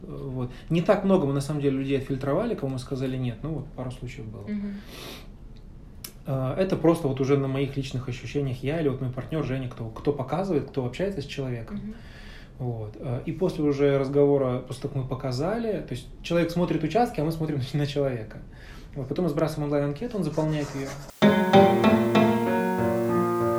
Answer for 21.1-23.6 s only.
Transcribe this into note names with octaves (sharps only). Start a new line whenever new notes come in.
F#3 G#3
A#2 G3
A#2 A3
A3 A#3
F#3
A#2
F3
A#2